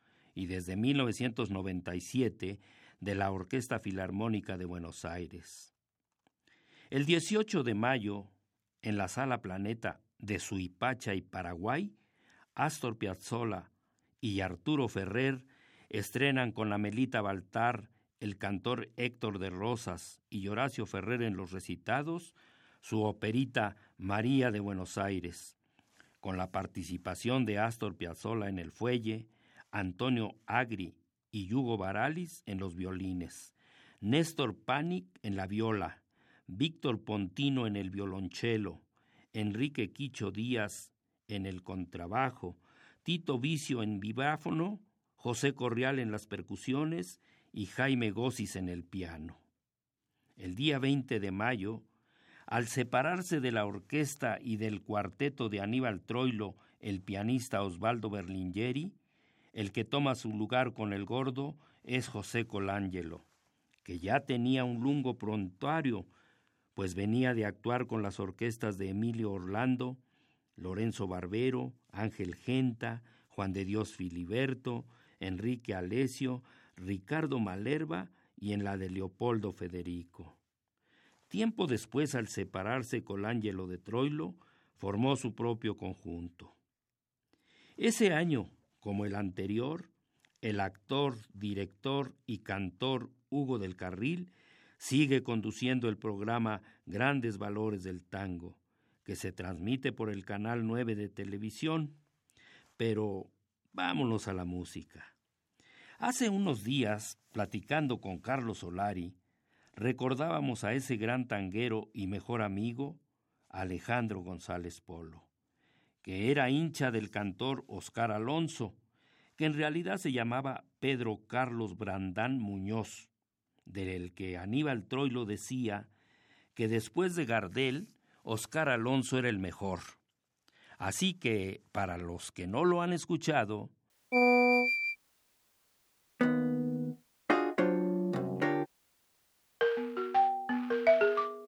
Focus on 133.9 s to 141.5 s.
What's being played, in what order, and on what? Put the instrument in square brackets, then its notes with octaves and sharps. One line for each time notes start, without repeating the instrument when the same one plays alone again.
[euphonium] B3 [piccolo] D7
[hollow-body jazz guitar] D#2 B3
D4 F4 F#4 G#4 D#5 F5
F#3 D4 F4 C5 C#5
C2 F#2
D3 D4 F4 G4 A#4 C#5
[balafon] A#4
B3
F#4
G5
B3
A#4
E5
G#4
D6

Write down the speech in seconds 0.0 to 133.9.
y desde 1997 de la Orquesta Filarmónica de Buenos Aires. El 18 de mayo, en la Sala Planeta de Suipacha y Paraguay, Astor Piazzolla y Arturo Ferrer estrenan con la Melita Baltar, el cantor Héctor de Rosas y Horacio Ferrer en los recitados su operita María de Buenos Aires, con la participación de Astor Piazzolla en el fuelle, Antonio Agri y Hugo Baralis en los violines, Néstor Panic en la viola, Víctor Pontino en el violonchelo, Enrique Quicho Díaz en el contrabajo, Tito Vicio en vibráfono, José Corrial en las percusiones y Jaime Gossis en el piano. El día 20 de mayo, al separarse de la orquesta y del cuarteto de Aníbal Troilo, el pianista Osvaldo Berlingeri, el que toma su lugar con el gordo es José Colangelo, que ya tenía un lungo prontuario, pues venía de actuar con las orquestas de Emilio Orlando, Lorenzo Barbero, Ángel Genta, Juan de Dios Filiberto, Enrique Alesio, Ricardo Malerva y en la de Leopoldo Federico. Tiempo después, al separarse Colangelo de Troilo, formó su propio conjunto. Ese año, como el anterior, el actor, director y cantor Hugo del Carril sigue conduciendo el programa Grandes Valores del Tango, que se transmite por el Canal 9 de televisión. Pero vámonos a la música. Hace unos días, platicando con Carlos Solari, recordábamos a ese gran tanguero y mejor amigo, Alejandro González Polo que era hincha del cantor Oscar Alonso, que en realidad se llamaba Pedro Carlos Brandán Muñoz, del que Aníbal Troilo decía que después de Gardel, Oscar Alonso era el mejor. Así que, para los que no lo han escuchado,